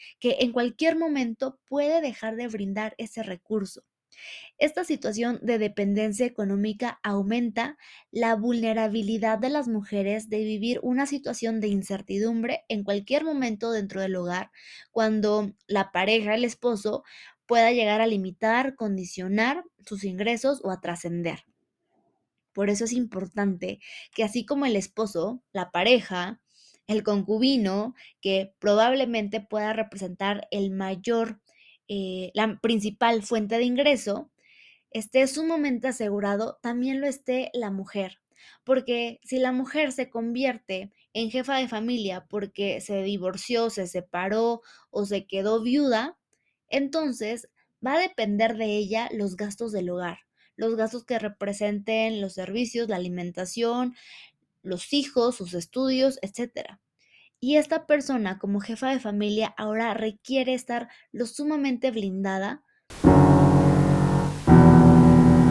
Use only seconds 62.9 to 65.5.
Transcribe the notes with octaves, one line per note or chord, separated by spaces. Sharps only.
F#1 F#2 D3
F1 E2 B2